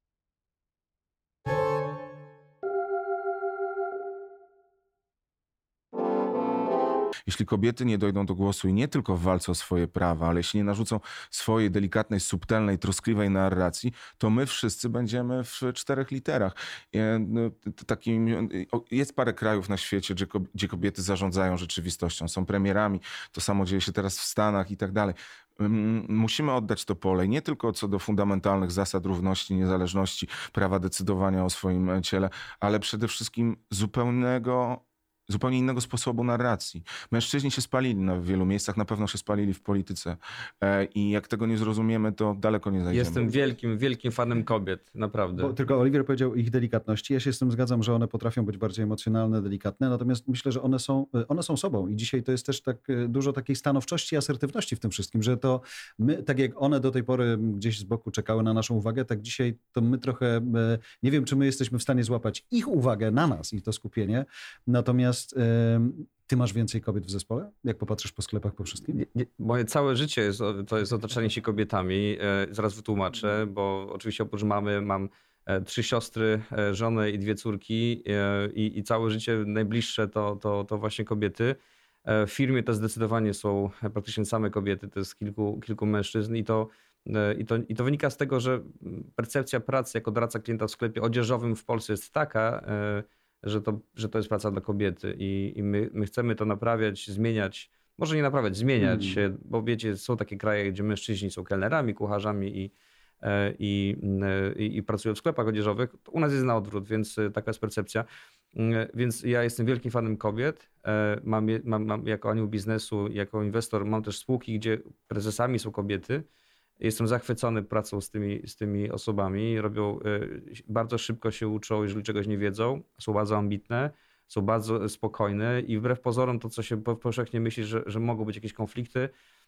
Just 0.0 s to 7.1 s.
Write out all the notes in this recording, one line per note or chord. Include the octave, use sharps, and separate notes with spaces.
D3 A4 C5 C#5 G#5
G4 F5
F3 G3 B3 C#4 F4 A4
B2 F3 F#3 A3 B3 C#4
A3 C4 E4 G4 G#4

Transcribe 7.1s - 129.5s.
Jeśli kobiety nie dojdą do głosu i nie tylko w walce o swoje prawa, ale jeśli nie narzucą swojej delikatnej, subtelnej, troskliwej narracji, to my wszyscy będziemy w czterech literach. No, takim, jest parę krajów na świecie, gdzie kobiety zarządzają rzeczywistością, są premierami, to samo dzieje się teraz w Stanach i tak dalej. Musimy oddać to pole nie tylko co do fundamentalnych zasad równości, niezależności, prawa decydowania o swoim ciele, ale przede wszystkim zupełnego zupełnie innego sposobu narracji. Mężczyźni się spalili na wielu miejscach, na pewno się spalili w polityce e, i jak tego nie zrozumiemy, to daleko nie zajdziemy. Jestem wielkim, wielkim fanem kobiet, naprawdę. Bo tylko Oliwier powiedział ich delikatności. Ja się z tym zgadzam, że one potrafią być bardziej emocjonalne, delikatne, natomiast myślę, że one są, e, one są sobą i dzisiaj to jest też tak e, dużo takiej stanowczości i asertywności w tym wszystkim, że to my, tak jak one do tej pory gdzieś z boku czekały na naszą uwagę, tak dzisiaj to my trochę, nie wiem, czy my jesteśmy w stanie złapać ich uwagę na nas i to skupienie, natomiast Natomiast ty masz więcej kobiet w zespole? Jak popatrzysz po sklepach, po wszystkim? Moje całe życie jest, to jest otaczanie się kobietami. E, zaraz wytłumaczę, bo oczywiście oprócz mamy mam e, trzy siostry, e, żonę i dwie córki i, i całe życie najbliższe to, to, to właśnie kobiety. W firmie to zdecydowanie są praktycznie same kobiety, to jest kilku, kilku mężczyzn i to, i, to, i to wynika z tego, że percepcja pracy jako doradca klienta w sklepie odzieżowym w Polsce jest taka, że to, że to jest praca dla kobiety i, i my, my chcemy to naprawiać, zmieniać. Może nie naprawiać, zmieniać, mm. bo wiecie, są takie kraje, gdzie mężczyźni są kelnerami, kucharzami i, e, i, e, i, i pracują w sklepach odzieżowych. U nas jest na odwrót, więc e, taka jest percepcja. Więc ja jestem wielkim fanem kobiet. Mam, mam, mam jako anioł biznesu, jako inwestor, mam też spółki, gdzie prezesami są kobiety. Jestem zachwycony pracą z tymi, z tymi osobami. Robią, y, bardzo szybko się uczą, jeżeli czegoś nie wiedzą, są bardzo ambitne, są bardzo spokojne i wbrew pozorom to, co się powszechnie myśli, że, że mogą być jakieś konflikty,